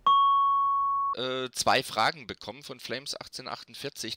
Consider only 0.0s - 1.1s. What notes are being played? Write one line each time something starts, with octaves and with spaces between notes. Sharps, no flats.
C#6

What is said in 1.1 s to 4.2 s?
äh, zwei Fragen bekommen von Flames1848.